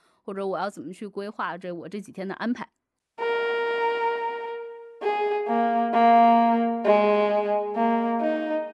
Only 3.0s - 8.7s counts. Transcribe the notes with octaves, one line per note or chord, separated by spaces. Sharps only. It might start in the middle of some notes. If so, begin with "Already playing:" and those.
A#4
G#4
A#3
A#3
G#3
A#3
D#4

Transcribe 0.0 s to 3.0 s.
或者我要怎么去规划这我这几天的安排？